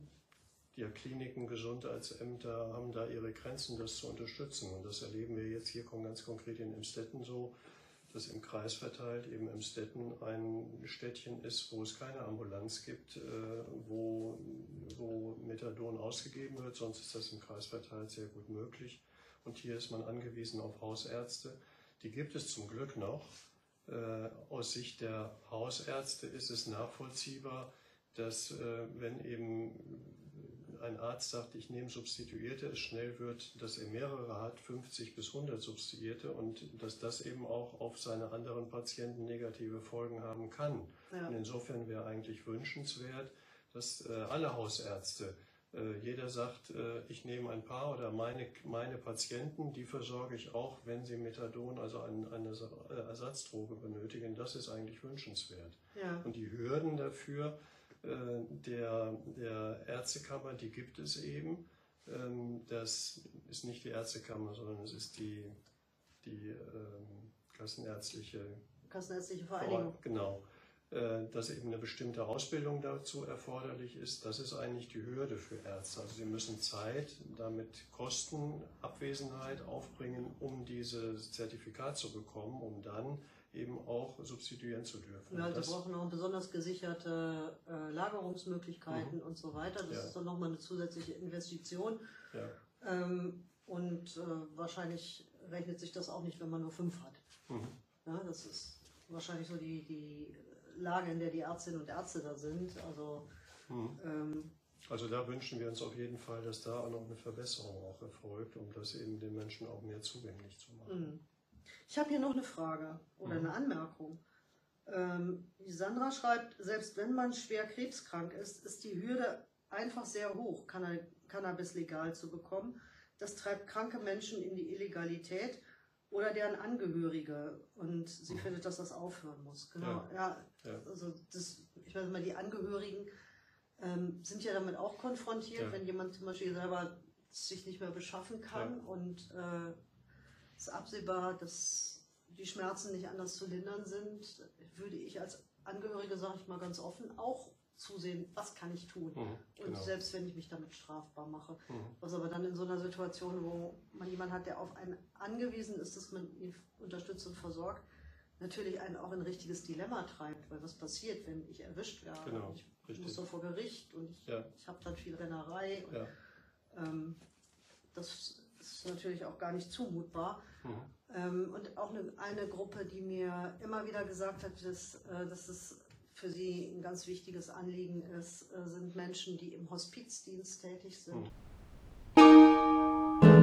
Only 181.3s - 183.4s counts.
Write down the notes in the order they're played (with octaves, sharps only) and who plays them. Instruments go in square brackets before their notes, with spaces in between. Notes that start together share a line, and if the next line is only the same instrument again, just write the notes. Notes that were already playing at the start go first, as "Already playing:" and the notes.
[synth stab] D#4 [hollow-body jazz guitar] A#4 [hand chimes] G#5 D6
[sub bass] E3 [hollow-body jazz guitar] G#3 A3 D4